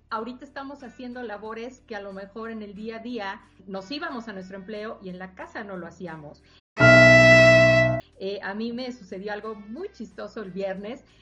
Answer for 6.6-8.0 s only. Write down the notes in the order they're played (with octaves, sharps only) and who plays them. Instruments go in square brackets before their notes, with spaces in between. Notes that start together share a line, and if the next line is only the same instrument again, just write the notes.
[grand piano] B1 F6 [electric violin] E5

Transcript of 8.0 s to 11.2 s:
Eh, a mí me sucedió algo muy chistoso el viernes